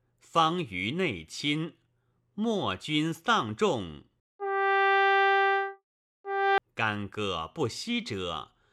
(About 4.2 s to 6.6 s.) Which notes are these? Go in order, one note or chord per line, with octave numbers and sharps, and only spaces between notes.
G4
G4